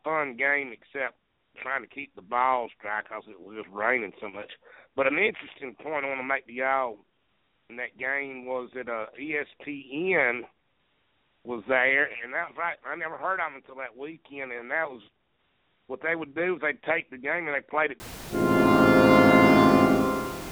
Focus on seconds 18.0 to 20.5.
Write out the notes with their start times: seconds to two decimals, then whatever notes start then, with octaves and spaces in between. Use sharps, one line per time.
18.32 A1 G#2 C3 D#4 F4